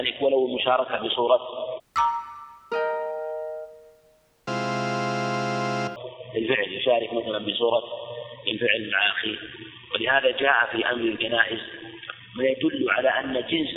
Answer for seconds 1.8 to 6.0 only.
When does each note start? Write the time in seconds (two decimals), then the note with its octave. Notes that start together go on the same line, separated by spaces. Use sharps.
1.96 A#5 D6 E6
2.72 A#4 D#5 G5
4.47 C3 G#3 E4 F4 C5 F5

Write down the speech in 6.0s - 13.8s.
الفعل يشارك مثلا بصورة الفعل مع أخيه ولهذا جاء في أمر الجنائز ما يدل على أن جنس